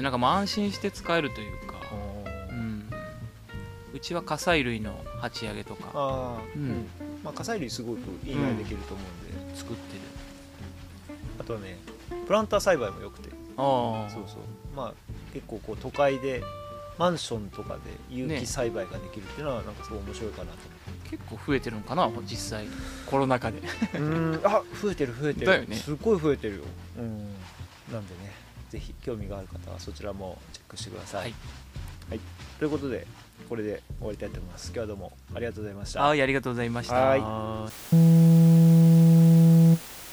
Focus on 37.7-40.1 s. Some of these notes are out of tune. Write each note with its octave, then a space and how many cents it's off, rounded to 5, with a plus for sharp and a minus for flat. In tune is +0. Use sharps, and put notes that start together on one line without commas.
E3 +0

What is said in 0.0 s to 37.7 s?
なんかまあ安心して使えるというか、うん、うちは火砕類の鉢上げとか。ああううん。ん、まあ火砕類すごくいい苗できると思うんで、作ってる。あとはねプランター栽培も良くて。ああそうそう。まあ結構こう都会でマンションとかで有ね機栽培ができるっていうのはなんかすごい面白いかなと。結構増えてるのかな？実際。コロナ禍で。思ううん。あ増えてる増えてる。だよね。すごい増えてるよ。うん。なんでねぜひ興味がある方はそちらもチェックしてください、はい。はい、ということでこれで終わりたいと思います。今日はどうもありがとうございました。はいありがとうございました。はい。